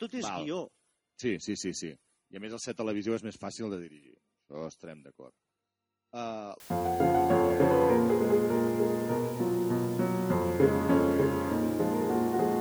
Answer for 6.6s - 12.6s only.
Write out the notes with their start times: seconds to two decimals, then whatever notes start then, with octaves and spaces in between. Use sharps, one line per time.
6.70 F2 F5
6.85 F#5
7.00 C#3 F3 F5
7.14 F#5
7.30 F2 C#5
7.50 C#5
7.60 C#3 F3
7.70 B4
7.89 A#2 A#4
8.09 G#4
8.20 G#3
8.30 G#4
8.50 A#2 A#4
8.79 G#3 A#4
9.09 B2 A#4
9.40 F#3 F4
9.70 B2
9.99 F#3
10.30 F2
10.60 C#3 G#3
10.89 F2 C#4
11.20 C#3 G#3
11.49 A#2 D#4
11.80 F3 G#3 F4
11.93 A#4
12.01 G#4
12.10 A#2 F#4
12.33 F#4
12.39 F3 G#3 G#4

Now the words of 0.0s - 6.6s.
tot és Val. guió. Sí, sí, sí, sí. I a més el set televisió és més fàcil de dirigir. Això estarem d'acord. Uh,